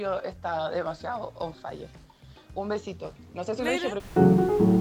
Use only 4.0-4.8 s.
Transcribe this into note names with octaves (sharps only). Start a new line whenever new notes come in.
E2 C#3 F#3 A3 F#4
F#4
G#4
A2 F#3 A3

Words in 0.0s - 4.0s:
yo estaba demasiado on fire. Un besito. No sé si lo dije, pero